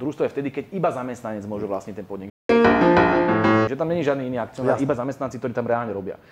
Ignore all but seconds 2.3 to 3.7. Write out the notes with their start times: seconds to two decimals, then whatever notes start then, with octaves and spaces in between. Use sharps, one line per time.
2.49 A#3
2.65 A#1
2.81 F3
2.97 A#1
3.12 F3
3.28 A2
3.44 A2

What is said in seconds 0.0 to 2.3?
Družstvo je vtedy, keď iba zamestnanec môže vlastniť ten podnik.